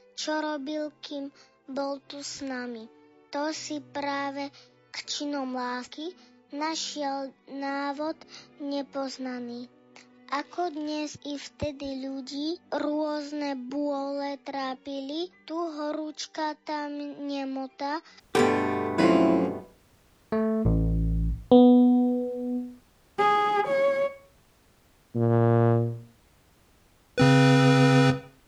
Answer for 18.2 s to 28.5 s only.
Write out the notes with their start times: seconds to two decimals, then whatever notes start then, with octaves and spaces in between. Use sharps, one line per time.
18.35 G2 B2 D3 A3 B3 G4 G5
18.98 D2 F3 F#3 C4 C#4 E4 B4
20.32 A3
20.65 A1
21.52 B3
23.18 G#4
23.68 C#5
25.15 A#2
27.18 C#3 C4 B4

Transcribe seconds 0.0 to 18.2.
čo robil, kým bol tu s nami, to si práve k činom lásky našiel návod nepoznaný. Ako dnes i vtedy ľudí rôzne bôle trápili, tu horúčka, tam nemota,